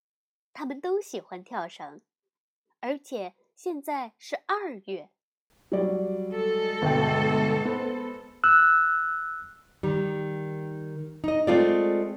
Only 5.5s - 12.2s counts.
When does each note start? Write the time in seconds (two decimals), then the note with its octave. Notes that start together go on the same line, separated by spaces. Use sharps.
5.72 F#3 G3 D5
6.34 G#3 A4
6.82 G1 B2 G5
7.65 B3 C5
8.44 E6 F#6
9.83 D#3 G3
11.24 D#4 D#5
11.47 G#3 A3 C4 F4 G#4 D5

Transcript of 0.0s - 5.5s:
他们都喜欢跳绳，而且现在是二月，